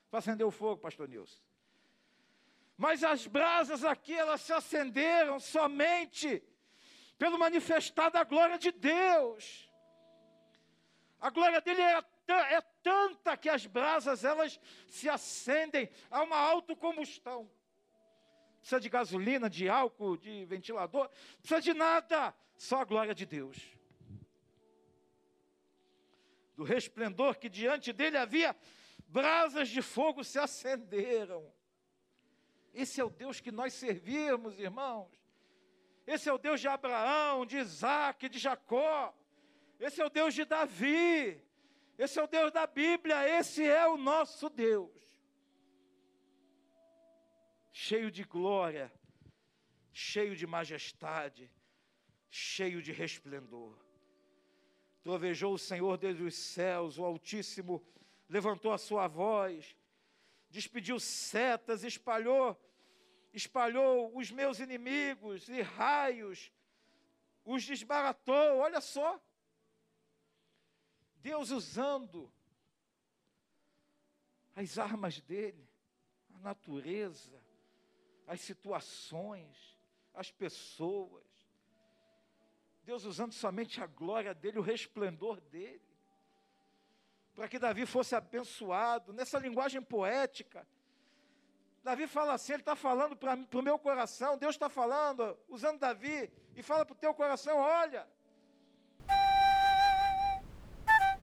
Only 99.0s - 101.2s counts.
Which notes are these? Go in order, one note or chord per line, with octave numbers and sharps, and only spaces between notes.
G5
A5
G5